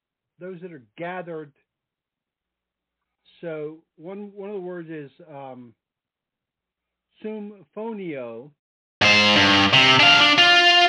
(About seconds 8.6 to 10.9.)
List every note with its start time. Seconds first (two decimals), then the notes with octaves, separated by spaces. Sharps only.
9.02 G#2 C5
9.36 G2
9.73 C3
10.00 D4 F5
10.20 D4
10.38 F4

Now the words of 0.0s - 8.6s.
those that are gathered. So one one of the words is um, symphonio,